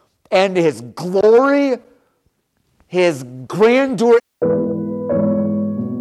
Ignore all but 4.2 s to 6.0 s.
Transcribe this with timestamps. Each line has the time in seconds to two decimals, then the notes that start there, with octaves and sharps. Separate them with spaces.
4.42 G#2 E3 B3 B4
5.09 G#2 E3 B3 C#5
5.77 B2 B3